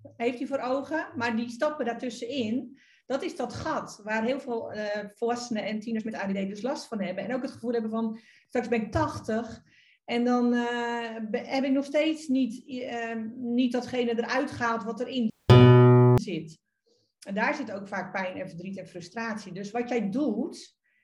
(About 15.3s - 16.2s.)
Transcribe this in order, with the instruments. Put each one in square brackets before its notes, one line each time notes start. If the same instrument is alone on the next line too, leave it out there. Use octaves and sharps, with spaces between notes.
[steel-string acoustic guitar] B2